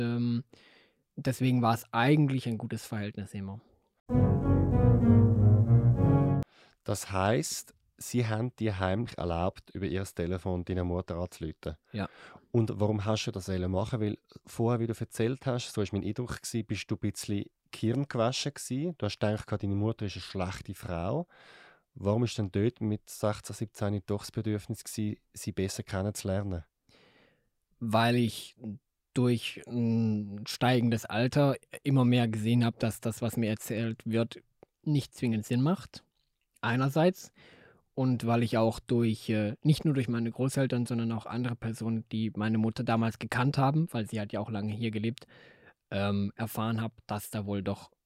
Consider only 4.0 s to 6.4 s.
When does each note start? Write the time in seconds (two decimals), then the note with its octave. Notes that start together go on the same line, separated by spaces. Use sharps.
4.10 G#1 F#2 C#3 B3
4.40 F#1 E2 B2 C#4
4.72 B1 A#2 B3
5.02 A#1 G#2 A#3
5.34 A#1 G#2
5.65 B1 A#2
5.95 G#1 F#2 C#3 C#4